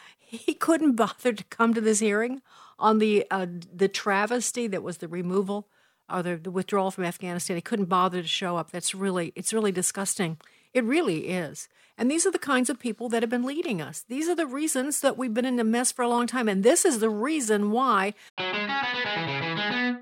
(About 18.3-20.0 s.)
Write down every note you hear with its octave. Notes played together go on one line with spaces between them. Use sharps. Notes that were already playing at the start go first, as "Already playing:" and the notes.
F#3
G#3
C#4
B3
B3
G#3
E3
C#3
E3
G#3
B3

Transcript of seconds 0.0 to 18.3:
he couldn't bother to come to this hearing on the uh, the travesty that was the removal or the, the withdrawal from Afghanistan. He couldn't bother to show up. That's really, it's really disgusting. It really is. And these are the kinds of people that have been leading us. These are the reasons that we've been in a mess for a long time. And this is the reason why